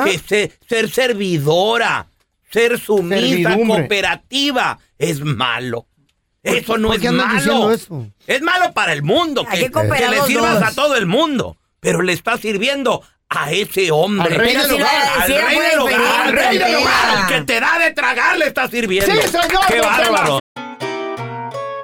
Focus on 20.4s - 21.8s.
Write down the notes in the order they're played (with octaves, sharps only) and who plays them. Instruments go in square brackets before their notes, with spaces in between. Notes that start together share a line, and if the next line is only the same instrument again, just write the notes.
[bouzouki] B3 C#4 A4
B3 D#4 E4 G4
B2 A#3 A#4
A3 C#5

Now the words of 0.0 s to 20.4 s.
que se- ser servidora, ser sumisa, cooperativa, es malo. Eso no es malo. eso? Es malo para el mundo, Hay que, que cooperar que le sirvas dos. a todo el mundo, pero le está sirviendo a ese hombre. Al rey del hogar. Al decía rey del hogar, al rey del hogar, el que te da de tragar le está sirviendo. Sí, señor, ¡Qué bárbaro!